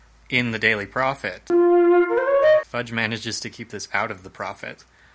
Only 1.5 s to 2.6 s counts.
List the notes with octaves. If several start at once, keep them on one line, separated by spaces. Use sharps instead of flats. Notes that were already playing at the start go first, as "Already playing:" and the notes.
Already playing: F4
A#4
C5
C#5
D#5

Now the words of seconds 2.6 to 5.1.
Fudge manages to keep this out of the Prophet,